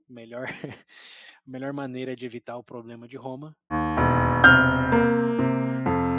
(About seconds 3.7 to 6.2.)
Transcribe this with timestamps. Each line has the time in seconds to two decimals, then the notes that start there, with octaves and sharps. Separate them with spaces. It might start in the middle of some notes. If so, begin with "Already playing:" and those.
Already playing: D#2
3.97 E1
4.44 C3 F6 G6
4.92 A#3
5.39 C3
5.86 F2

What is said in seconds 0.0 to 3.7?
Melhor, a melhor maneira de evitar o problema de Roma